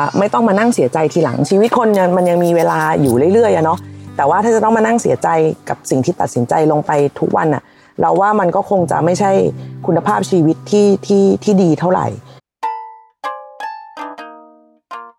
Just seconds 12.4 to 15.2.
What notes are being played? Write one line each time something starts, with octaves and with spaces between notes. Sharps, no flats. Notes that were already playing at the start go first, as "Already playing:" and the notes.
A#4 A5 B5
C5 D5 G#5
G#5 A5
E3 D4 D#4
A#3 D#4
A#3 F4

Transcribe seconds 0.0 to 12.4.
ไม่ต้องมานั่งเสียใจทีหลังชีวิตคนมันยังมีเวลาอยู่เรื่อยๆอะเนาะแต่ว่าถ้าจะต้องมานั่งเสียใจกับสิ่งที่ตัดสินใจลงไปทุกวันอะเราว่ามันก็คงจะไม่ใช่คุณภาพชีวิตที่ที่ที่ดีเท่าไหร่